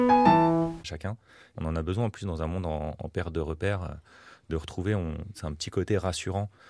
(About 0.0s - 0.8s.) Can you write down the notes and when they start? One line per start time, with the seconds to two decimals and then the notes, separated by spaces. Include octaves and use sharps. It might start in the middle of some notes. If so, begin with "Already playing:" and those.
Already playing: B3
0.09 G#5
0.25 E3 A5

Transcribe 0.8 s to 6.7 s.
chacun. On en a besoin en plus dans un monde en, en perte de repères, euh, de retrouver, on- c'est un petit côté rassurant